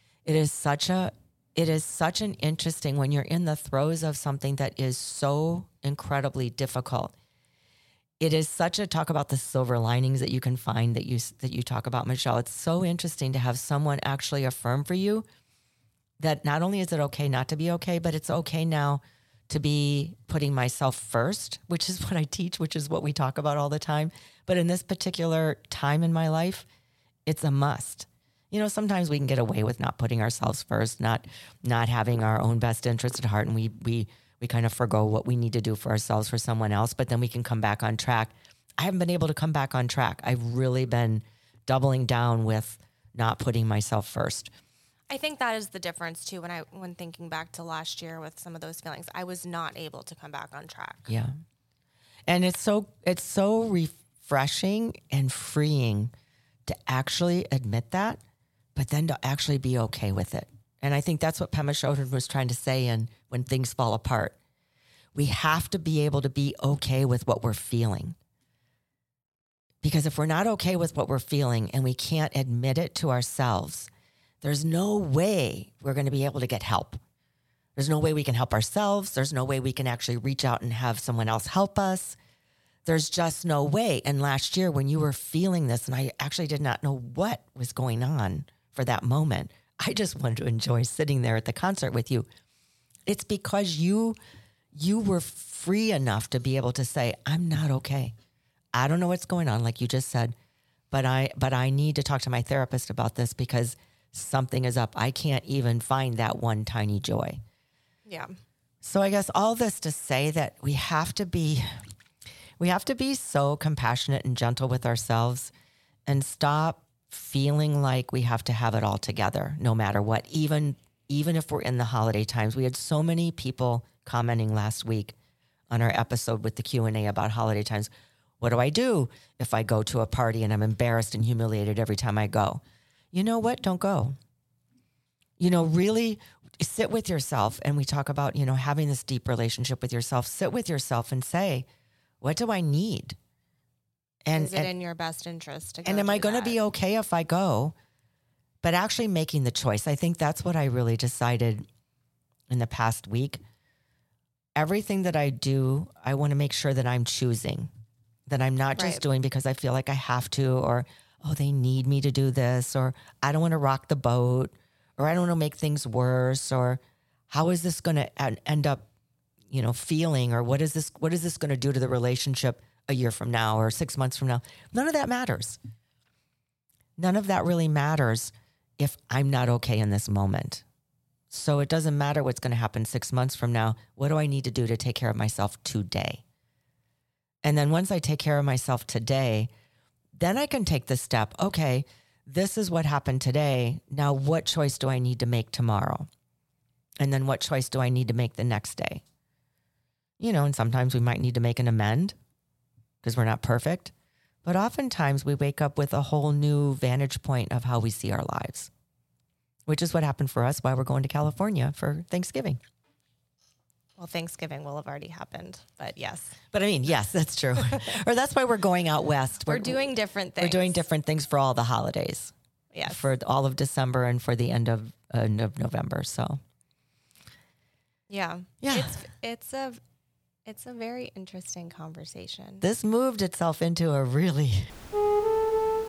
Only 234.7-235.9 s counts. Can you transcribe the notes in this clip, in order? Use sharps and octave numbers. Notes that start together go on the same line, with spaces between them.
G#4
A4
A4